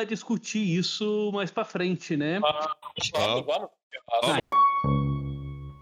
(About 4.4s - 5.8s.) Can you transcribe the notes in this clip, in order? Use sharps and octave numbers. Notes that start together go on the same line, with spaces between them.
C#6
C#2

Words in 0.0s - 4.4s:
a discutir isso mais pra frente, né? Ah, vamos, vamos. Ah,